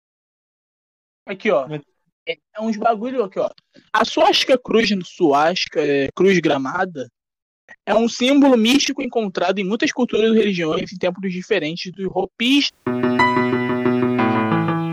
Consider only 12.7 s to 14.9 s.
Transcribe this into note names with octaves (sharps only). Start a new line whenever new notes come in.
B2
B2
B2 B5 B6
B2
B2
B2
B2
B2
A2
A2
E3
E3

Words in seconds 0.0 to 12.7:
Aqui, ó. Mas- É, é uns bagulho aqui, ó. A suástica cruz suástica, é, cruz gramada, é um símbolo místico encontrado em muitas culturas e religiões em tempos diferentes dos Hopis,